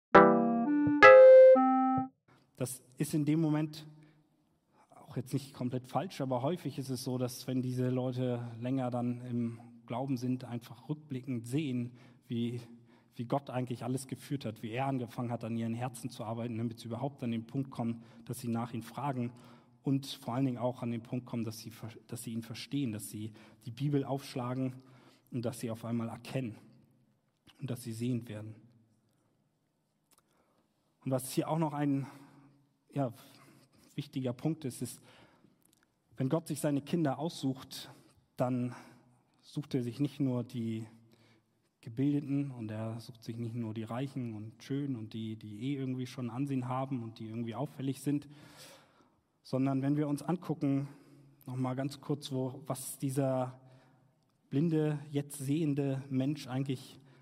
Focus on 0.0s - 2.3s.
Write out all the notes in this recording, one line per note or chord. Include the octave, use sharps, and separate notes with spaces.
E3 G3 A#3
D4
G#4 C5 E5
C4